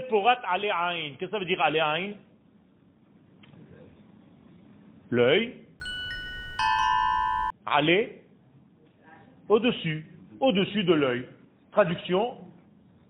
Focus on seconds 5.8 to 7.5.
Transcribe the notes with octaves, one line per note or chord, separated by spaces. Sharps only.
F#6 F#7
A#6
A5 B5 C6 G6 A6 G7
B5 C6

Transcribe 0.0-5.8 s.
Porat. Qu'est-ce que ça veut dire Ale'ain L'œil,